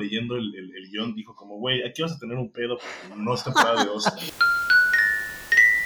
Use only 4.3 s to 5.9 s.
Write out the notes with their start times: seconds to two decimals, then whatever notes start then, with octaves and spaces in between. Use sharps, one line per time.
4.41 F6
4.70 F#6
4.94 A#6
4.98 A6
5.52 A#6
5.57 B6